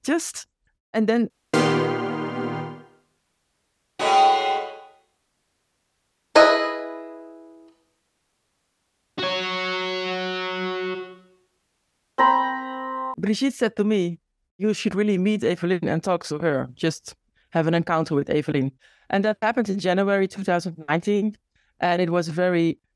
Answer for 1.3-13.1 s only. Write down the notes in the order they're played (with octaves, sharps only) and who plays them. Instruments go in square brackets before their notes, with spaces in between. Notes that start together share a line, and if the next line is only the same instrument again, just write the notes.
[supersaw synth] A#2 D#3 B3 G4 C6 F6
[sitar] A2 G#3 F#4
[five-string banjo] E4 G#4 B4 D#5 E5
[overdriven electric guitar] F#4 C#5
[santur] C4 A#5 B5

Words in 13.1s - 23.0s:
Brigitte said to me, You should really meet Evelien and talk to her, just have an encounter with Evelien. And that happened in January 2019. And it was very